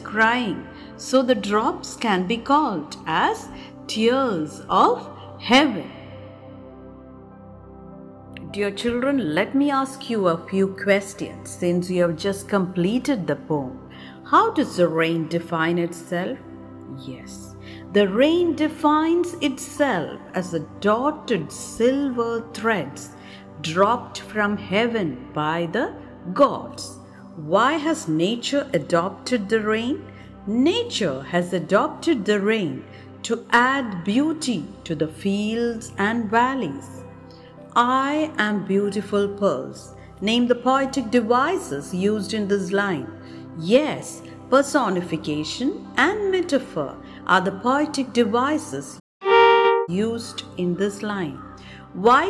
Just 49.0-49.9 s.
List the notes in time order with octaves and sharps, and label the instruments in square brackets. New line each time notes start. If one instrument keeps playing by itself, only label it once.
[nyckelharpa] G4 A#4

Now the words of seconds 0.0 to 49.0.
crying, so the drops can be called as tears of heaven. Dear children, let me ask you a few questions since you have just completed the poem. How does the rain define itself? Yes. The rain defines itself as the dotted silver threads dropped from heaven by the gods. Why has nature adopted the rain? Nature has adopted the rain to add beauty to the fields and valleys. I am beautiful pearls. Name the poetic devices used in this line. Yes, personification and metaphor are the poetic devices